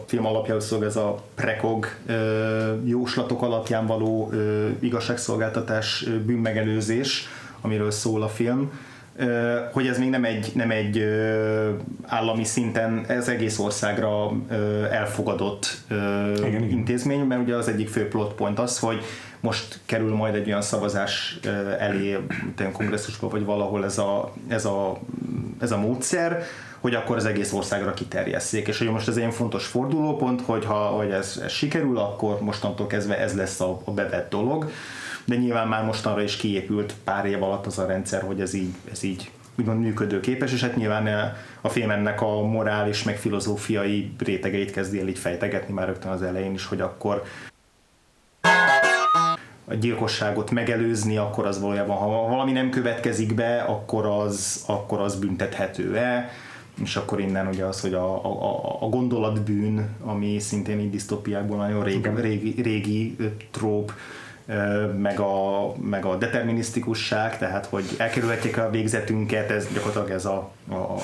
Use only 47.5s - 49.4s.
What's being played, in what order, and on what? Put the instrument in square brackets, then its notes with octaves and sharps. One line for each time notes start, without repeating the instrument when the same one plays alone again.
[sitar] F3 G#3 B3 [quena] G#6
[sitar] C3 E5
A#3 C4 F#4
[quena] D#6
[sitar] E3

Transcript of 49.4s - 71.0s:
a gyilkosságot megelőzni, akkor az valójában, ha valami nem következik be, akkor az, akkor az büntethető-e, és akkor innen ugye az, hogy a, a, a gondolatbűn, ami szintén így disztópiákból nagyon régi, régi, régi tróp, meg a, meg a determinisztikusság, tehát hogy elkerülhetjük a végzetünket, ez gyakorlatilag ez a, a,